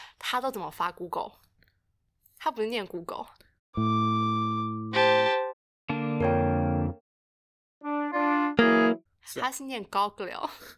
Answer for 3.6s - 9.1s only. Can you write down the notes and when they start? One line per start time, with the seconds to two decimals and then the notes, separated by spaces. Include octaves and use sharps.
3.77 A2 D6
4.94 G4 C5 A5
5.89 D3 A#3 D4
6.20 F2 A#4 C#5 G5
7.83 D4
8.12 D4 F4
8.59 E3 F#3 A#3 E4 G#4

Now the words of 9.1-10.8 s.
他是念 Google，